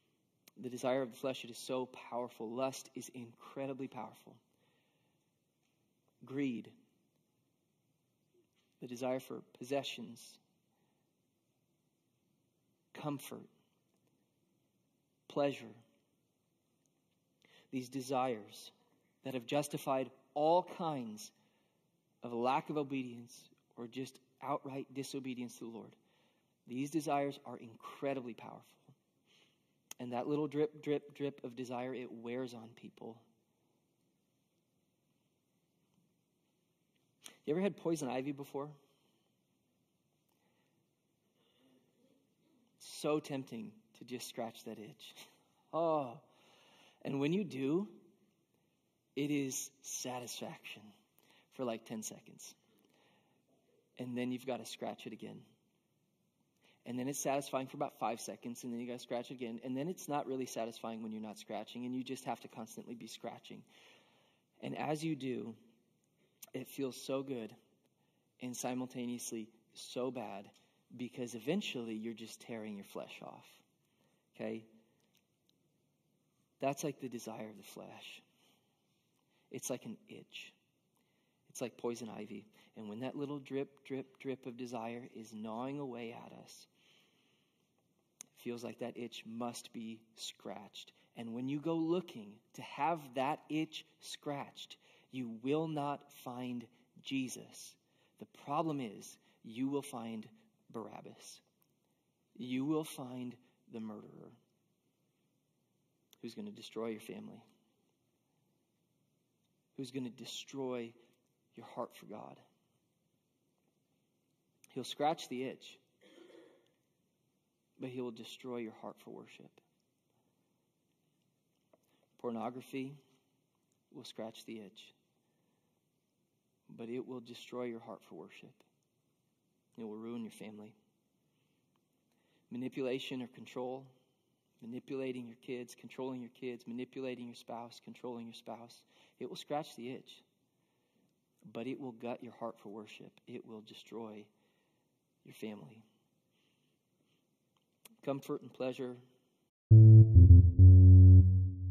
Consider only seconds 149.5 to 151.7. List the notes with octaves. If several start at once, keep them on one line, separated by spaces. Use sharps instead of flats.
A2
F2
F2
F#2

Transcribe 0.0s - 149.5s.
The desire of the flesh, it is so powerful. Lust is incredibly powerful. Greed, the desire for possessions, comfort, pleasure, these desires that have justified all kinds of lack of obedience or just outright disobedience to the Lord. These desires are incredibly powerful. And that little drip, drip, drip of desire, it wears on people. You ever had poison ivy before? So tempting to just scratch that itch. Oh, and when you do, it is satisfaction for like 10 seconds. And then you've got to scratch it again. And then it's satisfying for about five seconds, and then you got to scratch again. And then it's not really satisfying when you're not scratching, and you just have to constantly be scratching. And as you do, it feels so good and simultaneously so bad because eventually you're just tearing your flesh off. Okay? That's like the desire of the flesh. It's like an itch. It's like poison ivy. And when that little drip, drip, drip of desire is gnawing away at us, feels like that itch must be scratched. And when you go looking to have that itch scratched, you will not find Jesus. The problem is, you will find Barabbas. You will find the murderer who's going to destroy your family, who's going to destroy your heart for God. He'll scratch the itch, but he will destroy your heart for worship. Pornography will scratch the itch, but it will destroy your heart for worship. It will ruin your family manipulation or control, manipulating your kids, controlling your kids, manipulating your spouse, controlling your spouse, it will scratch the itch. But it will gut your heart for worship. It will destroy your family. Comfort and pleasure,